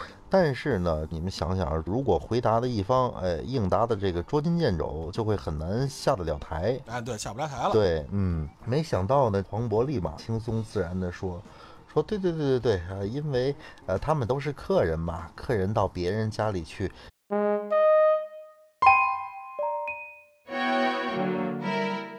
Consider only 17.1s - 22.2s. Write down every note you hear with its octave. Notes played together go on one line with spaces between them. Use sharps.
G#3
D#5
G5 B5 C6 D#7
D5 A#5
D#7
B3 E4 F#4 C#5 G5
D3 F#3 A#3
G3 E4 A#4